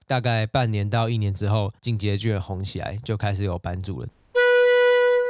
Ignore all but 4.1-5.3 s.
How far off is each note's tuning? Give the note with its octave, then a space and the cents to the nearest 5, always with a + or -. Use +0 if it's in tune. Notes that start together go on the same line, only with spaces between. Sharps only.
B4 -10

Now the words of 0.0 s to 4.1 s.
大概半年到一年之后，进击的巨人红起来，就开始有版主了。